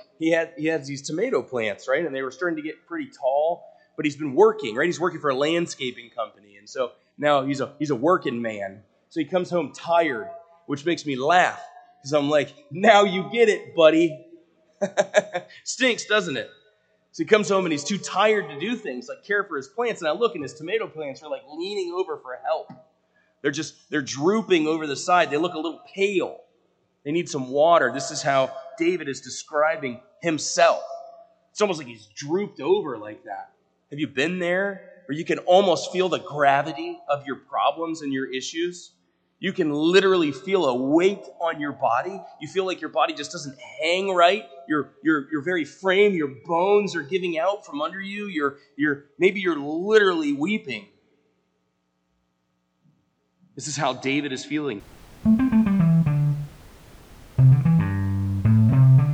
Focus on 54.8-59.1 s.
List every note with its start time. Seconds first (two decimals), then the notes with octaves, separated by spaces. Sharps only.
55.25 A3
55.39 C4
55.52 A3
55.66 G3
55.79 E3
56.06 D3
57.38 C3
57.52 D3
57.65 E3
57.79 G2
58.45 A2
58.72 C3
58.98 D3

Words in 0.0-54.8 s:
he had he has these tomato plants, right? And they were starting to get pretty tall, but he's been working, right? He's working for a landscaping company. And so now he's a he's a working man. So he comes home tired, which makes me laugh. Because I'm like, now you get it, buddy. Stinks, doesn't it? So he comes home and he's too tired to do things like care for his plants. And I look and his tomato plants are like leaning over for help. They're just, they're drooping over the side. They look a little pale. They need some water. This is how David is describing himself. It's almost like he's drooped over like that. Have you been there? Where you can almost feel the gravity of your problems and your issues? You can literally feel a weight on your body. You feel like your body just doesn't hang right. Your, your, your very frame, your bones are giving out from under you. You're, you're, maybe you're literally weeping. This is how David is feeling.